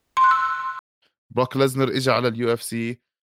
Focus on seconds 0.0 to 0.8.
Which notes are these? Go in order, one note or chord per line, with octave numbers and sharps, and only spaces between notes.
C6
F#6
E6